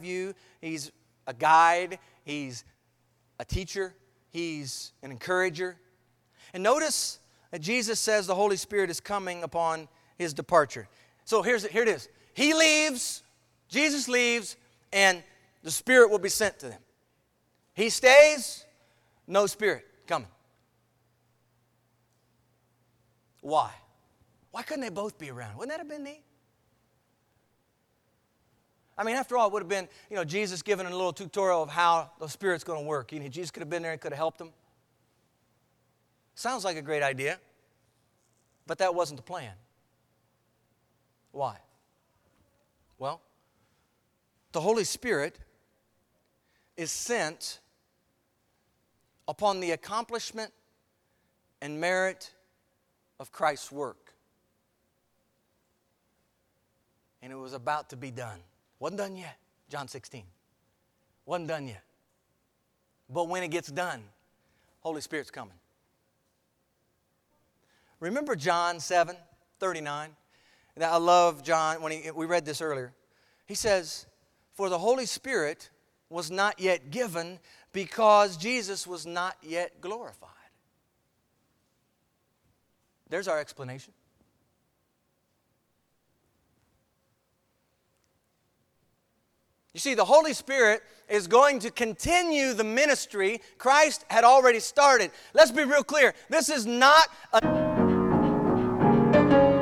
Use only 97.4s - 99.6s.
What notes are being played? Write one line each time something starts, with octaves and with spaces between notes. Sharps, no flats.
G1 F2 C3 D#4 D#5
F#2 D3 F#3 A#3
E1 D#2 D3 F3 G#3
B1 A2 F#3
D#2 C#3 E3 G3 A#3
F#2 C#3 F3 D4 D5
C#4 C#5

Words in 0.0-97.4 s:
you. He's a guide. He's a teacher. He's an encourager. And notice that Jesus says the Holy Spirit is coming upon his departure. So here's, here it is. He leaves, Jesus leaves, and the Spirit will be sent to them. He stays, no Spirit coming. Why? Why couldn't they both be around? Wouldn't that have been neat? I mean, after all, it would have been, you know, Jesus giving a little tutorial of how the Spirit's going to work. You know, Jesus could have been there and could have helped them. Sounds like a great idea, but that wasn't the plan. Why? Well, the Holy Spirit is sent upon the accomplishment and merit of Christ's work. And it was about to be done. Wasn't done yet. John 16. Wasn't done yet. But when it gets done, Holy Spirit's coming. Remember John 7 39? I love John when he, we read this earlier. He says, For the Holy Spirit was not yet given because Jesus was not yet glorified. There's our explanation. You see, the Holy Spirit is going to continue the ministry Christ had already started. Let's be real clear. This is not a